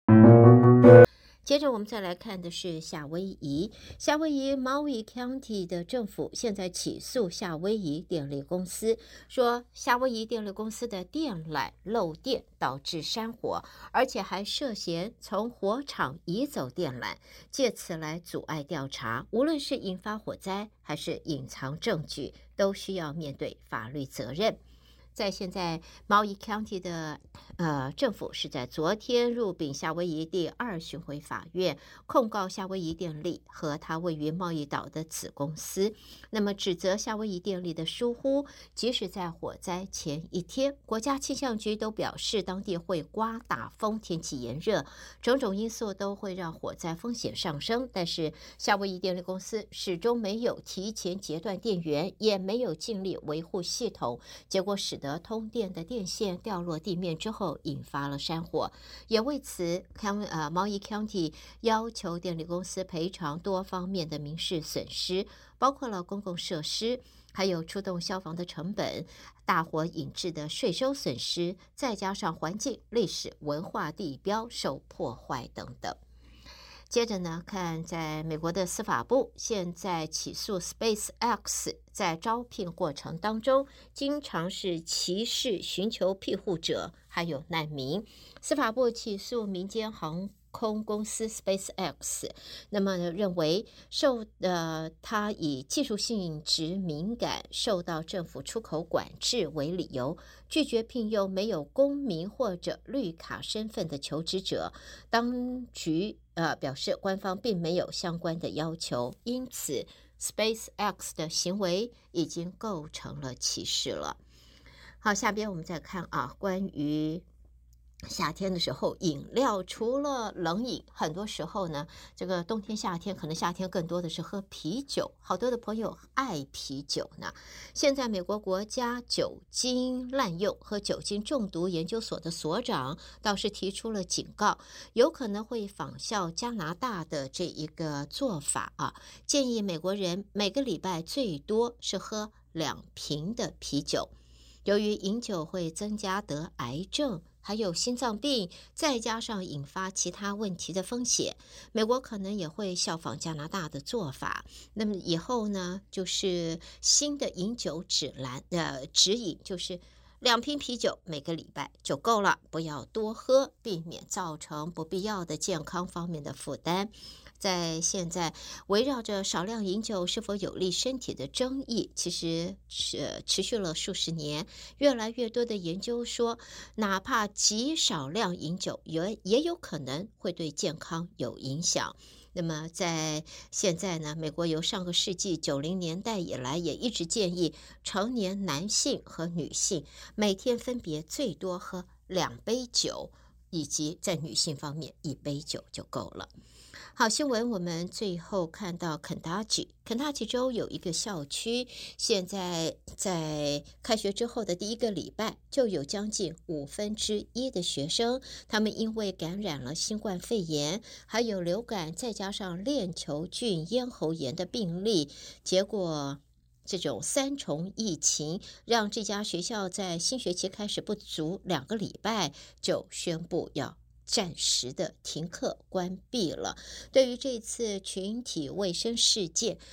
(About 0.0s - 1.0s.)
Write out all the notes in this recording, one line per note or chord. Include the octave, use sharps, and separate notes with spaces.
A2
A#2
B2
B2
A#2 B4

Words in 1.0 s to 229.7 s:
接着我们再来看的是夏威夷，夏威夷 Maui County 的政府现在起诉夏威夷电力公司，说夏威夷电力公司的电缆漏电导致山火，而且还涉嫌从火场移走电缆，借此来阻碍调查。无论是引发火灾还是隐藏证据，都需要面对法律责任。在现在，Maui County 的 呃政府是在昨天入禀夏威夷第二巡回法院，控告夏威夷电力和它位于贸易岛的子公司，那么指责夏威夷电力的疏忽。即使在火灾前一天，国家气象局都表示当地会刮大风，天气炎热，种种因素都会让火灾风险上升。但是夏威夷电力公司始终没有提前截断电源，也没有尽力维护系统，结果使得。通电的电线掉落地面之后，引发了山火，也为此，康呃毛伊 County 要求电力公司赔偿多方面的民事损失，包括了公共设施，还有出动消防的成本、大火引致的税收损失，再加上环境、历史文化地标受破坏等等。接着呢，看在美国的司法部现在起诉 SpaceX 在招聘过程当中，经常是歧视寻求庇护者还有难民。司法部起诉民间航空公司 SpaceX，那么认为受呃，他以技术性质敏感、受到政府出口管制为理由，拒绝聘用没有公民或者绿卡身份的求职者。当局。呃，表示官方并没有相关的要求，因此 SpaceX 的行为已经构成了歧视了。好，下边我们再看啊，关于。夏天的时候，饮料除了冷饮，很多时候呢，这个冬天、夏天，可能夏天更多的是喝啤酒。好多的朋友爱啤酒呢。现在，美国国家酒精滥用和酒精中毒研究所的所长倒是提出了警告，有可能会仿效加拿大的这一个做法啊，建议美国人每个礼拜最多是喝两瓶的啤酒。由于饮酒会增加得癌症。还有心脏病，再加上引发其他问题的风险，美国可能也会效仿加拿大的做法。那么以后呢，就是新的饮酒指南呃指引，就是两瓶啤酒每个礼拜就够了，不要多喝，避免造成不必要的健康方面的负担。在现在围绕着少量饮酒是否有利身体的争议，其实是持续了数十年。越来越多的研究说，哪怕极少量饮酒，也也有可能会对健康有影响。那么在现在呢，美国由上个世纪九零年代以来，也一直建议成年男性和女性每天分别最多喝两杯酒，以及在女性方面一杯酒就够了。好，新闻我们最后看到肯塔基，肯塔基州有一个校区，现在在开学之后的第一个礼拜，就有将近五分之一的学生，他们因为感染了新冠肺炎，还有流感，再加上链球菌咽喉炎的病例，结果这种三重疫情，让这家学校在新学期开始不足两个礼拜，就宣布要。暂时的停课关闭了。对于这次群体卫生事件，